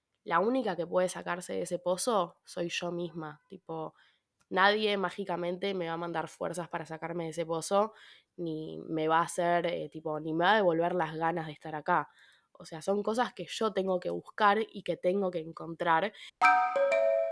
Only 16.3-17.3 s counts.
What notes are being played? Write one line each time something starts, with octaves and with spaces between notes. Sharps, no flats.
F#5 A#5 D#6 E6 G6 D7
C#5
E5 D7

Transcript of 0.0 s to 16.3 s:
la única que puede sacarse de ese pozo soy yo misma, tipo, Nadie mágicamente me va a mandar fuerzas para sacarme de ese pozo, ni me va a hacer, eh, tipo, ni me va a devolver las ganas de estar acá. O sea, son cosas que yo tengo que buscar y que tengo que encontrar